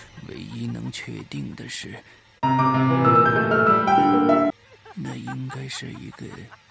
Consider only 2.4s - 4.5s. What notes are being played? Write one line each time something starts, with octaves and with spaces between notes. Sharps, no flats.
C3 A#5
C3 D6
C3
E3
A#2 E6
A#2 E6
G6
A3 G6
A3 F6
G3 E6
G3
G5
D3
A#3
D3 E5